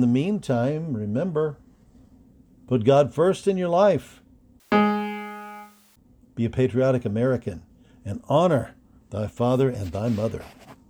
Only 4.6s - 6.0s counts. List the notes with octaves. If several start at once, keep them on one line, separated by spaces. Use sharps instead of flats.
G#3